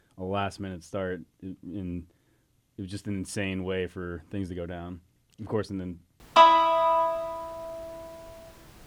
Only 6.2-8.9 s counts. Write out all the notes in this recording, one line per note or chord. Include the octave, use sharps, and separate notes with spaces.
E4 E5 B5 D#6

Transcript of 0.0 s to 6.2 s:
a last minute start, and it was just an insane way for things to go down. Of course, and then